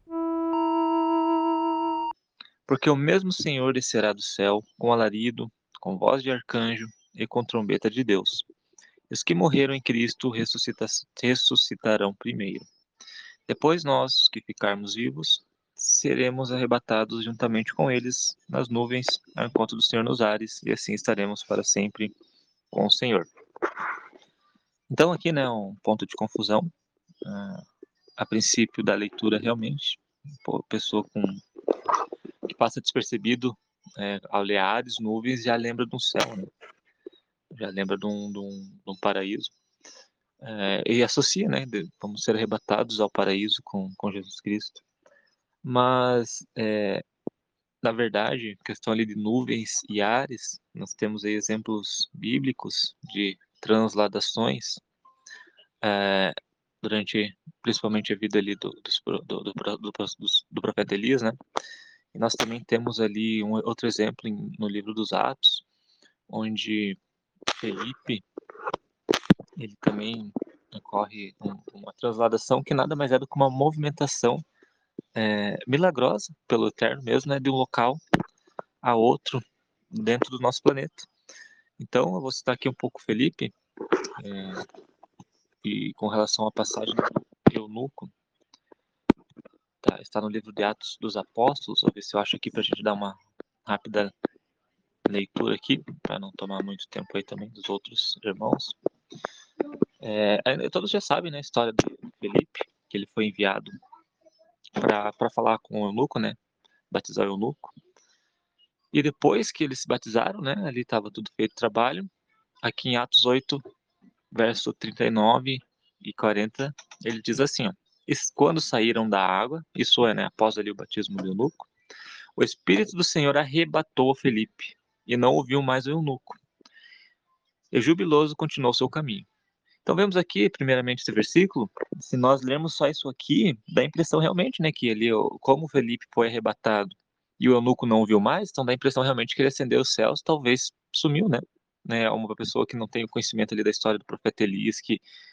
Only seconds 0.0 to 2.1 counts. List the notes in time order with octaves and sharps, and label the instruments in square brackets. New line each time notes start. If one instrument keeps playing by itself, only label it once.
[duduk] E4
[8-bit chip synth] A#5